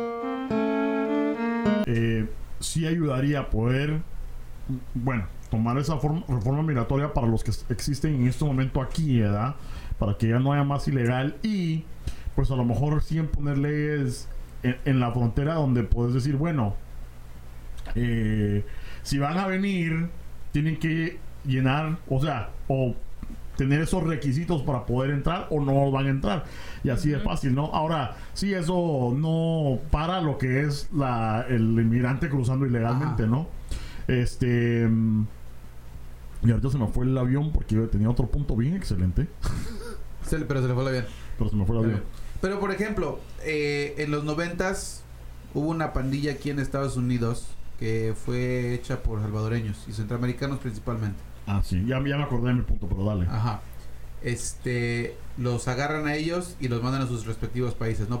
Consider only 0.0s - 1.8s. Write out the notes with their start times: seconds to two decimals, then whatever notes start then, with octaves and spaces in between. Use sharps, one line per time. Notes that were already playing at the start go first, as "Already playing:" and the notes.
Already playing: A#3
0.22 C4
0.51 A3 C#4
1.08 D4
1.38 A#3
1.66 G#3